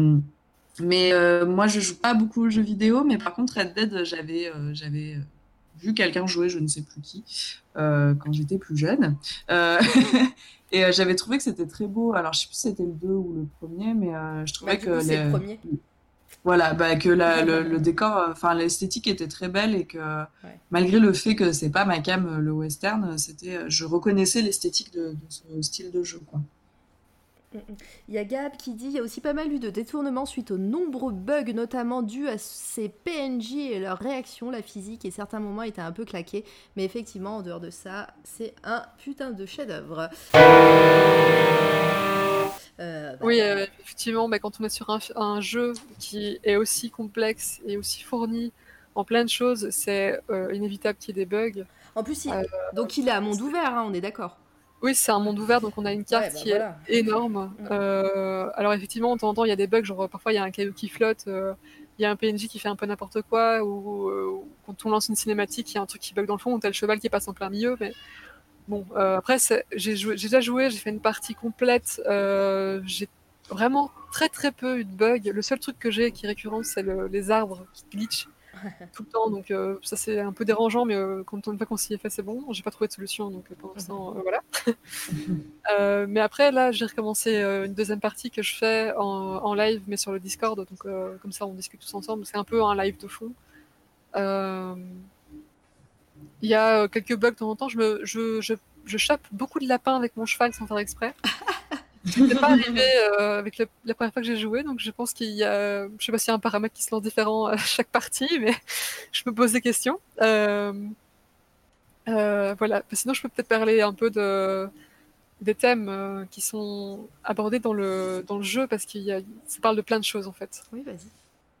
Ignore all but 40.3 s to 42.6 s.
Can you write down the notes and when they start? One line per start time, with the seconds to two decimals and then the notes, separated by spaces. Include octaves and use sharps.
40.34 D#3 E3 G3 D#4 E4 B4 F#5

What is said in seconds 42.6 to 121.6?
Euh, oui, euh, effectivement, mais quand on est sur un, jeu qui est aussi complexe et aussi fourni en plein de choses, c'est euh, inévitable qu'il y ait des bugs. En plus, donc il est à monde ouvert, hein, on est d'accord. Oui, c'est un monde ouvert, donc on a une carte bah qui est énorme. Mm. Euh, alors effectivement, de temps en temps, il y a des bugs, genre parfois il y a un caillou qui flotte, euh, il y a un PNJ qui fait un peu n'importe quoi, ou euh, quand on lance une cinématique, il y a un truc qui bug dans le fond, ou t'as le cheval qui passe en plein milieu. Mais bon, euh, après, j'ai déjà joué, j'ai fait une partie complète. Euh, j'ai vraiment très très peu eu de bugs. Le seul truc que j'ai qui est récurrent, c'est les arbres qui glitchent tout le temps. Donc euh, ça c'est un peu dérangeant, mais euh, quand une fois qu'on s'y est fait, c'est bon. J'ai pas trouvé de solution, donc euh, pour l'instant, voilà. mais après là, j'ai recommencé une deuxième partie que je fais en, live, mais sur le Discord. Donc comme ça, on discute tous ensemble. C'est un peu un live de fond. Il y a quelques bugs de temps en temps. Je, me, je, je, je chope beaucoup de lapins avec mon cheval sans faire exprès. C'est pas arrivé euh, avec la première fois que j'ai joué, donc je pense qu'il y a, je sais pas s'il y a un paramètre qui se lance différent à chaque partie, mais je me pose des questions. Euh, euh, voilà. Sinon, je peux peut-être parler un peu de des thèmes euh, qui sont abordés dans le dans le jeu parce qu'il y a, ça parle de plein de choses en fait. Oui, vas-y.